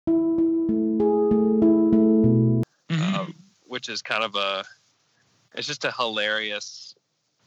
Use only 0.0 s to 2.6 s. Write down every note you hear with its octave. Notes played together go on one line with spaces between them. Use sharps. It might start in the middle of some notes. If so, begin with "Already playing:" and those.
E4
E4
A3
G#4
A3
E4
A3
B2